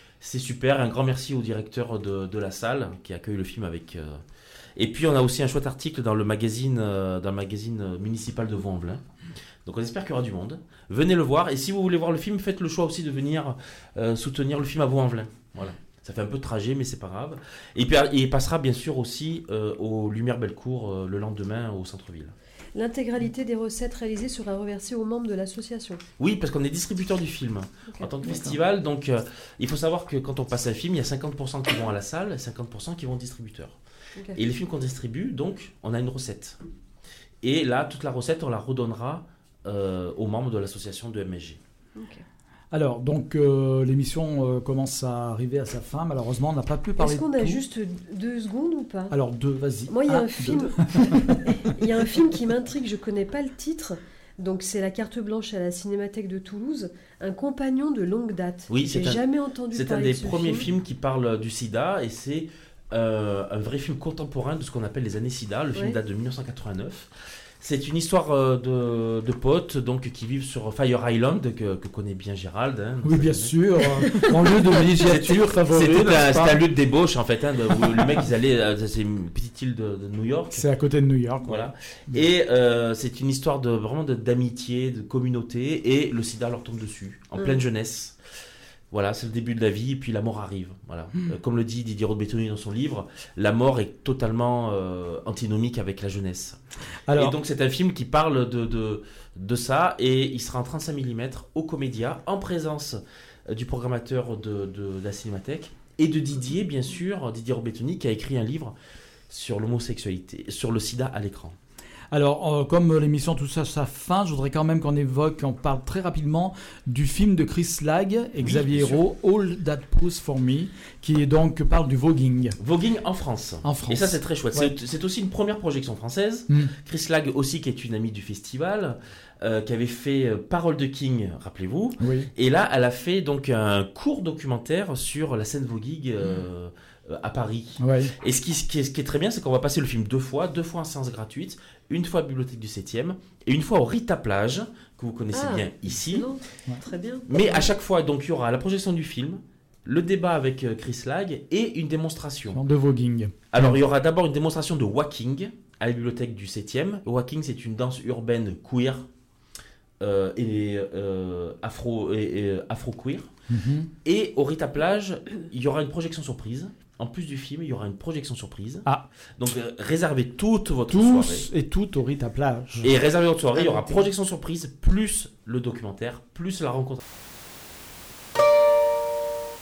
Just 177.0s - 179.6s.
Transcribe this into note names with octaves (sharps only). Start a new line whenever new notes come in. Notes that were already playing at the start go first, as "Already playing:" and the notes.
A#4 D5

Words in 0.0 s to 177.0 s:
C'est super, un grand merci au directeur de, la salle qui accueille le film avec. euh, Et puis on a aussi un chouette article dans le magazine, dans le magazine municipal de Vaux-en-Velin. Donc on espère qu'il y aura du monde. Venez le voir et si vous voulez voir le film, faites le choix aussi de venir euh, soutenir le film à Vaux-en-Velin. Voilà. Ça fait un peu de trajet, mais c'est pas grave. Et puis il passera bien sûr aussi euh, aux Lumières Bellecour euh, le lendemain au centre-ville. L'intégralité des recettes réalisées sera reversée aux membres de l'association. Oui, parce qu'on est distributeur du film en tant que festival. Donc euh, il faut savoir que quand on passe un film, il y a 50% qui vont à la salle et 50% qui vont au distributeur. Et les films qu'on distribue, donc, on a une recette. Et là, toute la recette, on la redonnera aux membres de l'association de MSG. Alors, donc euh, l'émission euh, commence à arriver à sa fin. Malheureusement, on n'a pas pu parler. Est-ce qu'on a tout. juste deux secondes ou pas? Alors deux, vas-y. Moi, il y a Un, un film. Il y a un film qui m'intrigue, je connais pas le titre. Donc c'est la carte blanche à la Cinémathèque de Toulouse, un compagnon de longue date. Oui, c'est un- jamais entendu C'est un des de ce premiers film. films qui parle du sida et c'est euh, un vrai film contemporain de ce qu'on appelle les années sida. Le film date de 1989. C'est une histoire euh, de, de potes donc, qui vivent sur Fire Island, que, que connaît bien Gérald. hein. Oui, bien sûr. euh, Mon lieu de villégiature favori. C'était un, lieu de débauche en fait. Hein, de- où les mecs ils allaient, euh, c'est une petite île de, de New York. C'est à côté de New York. Voilà. Et euh, c'est une histoire de vraiment d'amitié, de, communauté, et le sida leur tombe dessus, en Mm. pleine jeunesse. Voilà, c'est le début de la vie, et puis la mort arrive. Voilà. Euh, comme le dit Didier Rodbetoni dans son livre, la mort est totalement euh, antinomique avec la jeunesse. Alors, Et donc c'est un film qui parle de, de, de ça, et il sera en 35 mm au Comédia, en présence euh, du programmateur de, de, de la Cinémathèque, et de Didier, bien sûr, Didier Robetoni, qui a écrit un livre sur l'homosexualité, sur le sida à l'écran. Alors, euh, comme l'émission touche à sa fin, je voudrais quand même qu'on évoque, qu'on parle très rapidement du film de Chris Lag et Xavier. Hérault, All That Pousse For Me, qui est donc parle du voguing. Voguing en France. En France. Et ça, c'est très chouette. Ouais. C'est- aussi une première projection française. Mm. Chris Lag aussi, qui est une amie du festival, euh, qui avait fait euh, Parole de King, rappelez-vous. Oui. Et là, elle a fait donc un court documentaire sur la scène voguing euh, euh, à Paris. Ouais. Et ce qui, ce qui est, ce qui est très bien, c'est qu'on va passer le film deux fois, deux fois en séance gratuite, une fois à la bibliothèque du 7e et une fois au Rita Plage, que vous connaissez Ah, bien ici. Non, Très bien. Mais à chaque fois, donc, il y aura la projection du film, le débat avec euh, Chris Lag et une démonstration. De voguing. Alors, il y aura d'abord une démonstration de walking à la bibliothèque du 7e. Le walking, c'est une danse urbaine queer euh, et euh, afro, et, et afro-queer. Mhm. Et au Rita Plage, il y aura une projection surprise. En plus du film, il y aura une projection surprise. Ah. Donc, euh, réservez toute votre soirée. Tous et toutes au Rita Plage. Et réservez votre soirée, il y aura projection surprise, plus le documentaire, plus la rencontre